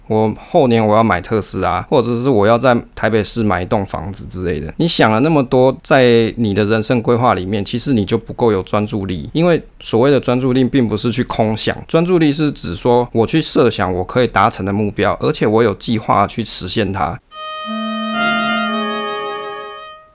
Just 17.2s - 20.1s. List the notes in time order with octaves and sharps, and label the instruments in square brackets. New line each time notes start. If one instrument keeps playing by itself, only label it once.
[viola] D#5
[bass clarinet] A3
[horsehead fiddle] F5
G#4 C#5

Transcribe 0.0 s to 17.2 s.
我后年我要买特斯拉，或者是我要在台北市买一栋房子之类的。你想了那么多，在你的人生规划里面，其实你就不够有专注力。因为所谓的专注力，并不是去空想，专注力是指说我去设想我可以达成的目标，而且我有计划去实现它。